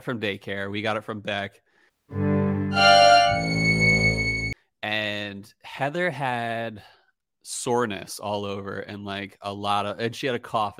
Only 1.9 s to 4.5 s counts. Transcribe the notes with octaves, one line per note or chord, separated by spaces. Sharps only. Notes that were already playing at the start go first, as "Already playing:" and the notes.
G2 D3
D5 F5 G5 F6 F#6
A1 C#7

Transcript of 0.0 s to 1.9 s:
from daycare. We got it from Beck,